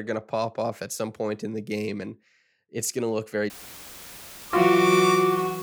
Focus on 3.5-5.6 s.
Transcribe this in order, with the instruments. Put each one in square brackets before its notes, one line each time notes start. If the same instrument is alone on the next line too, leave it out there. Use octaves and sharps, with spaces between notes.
[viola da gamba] E3 F#3 [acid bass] F4 [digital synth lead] F#4 [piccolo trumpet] D6